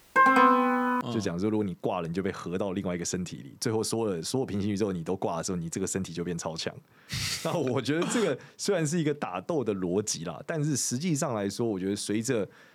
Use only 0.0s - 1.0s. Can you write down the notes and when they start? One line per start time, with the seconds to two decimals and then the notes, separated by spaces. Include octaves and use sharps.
0.16 C5
0.26 C4
0.36 B3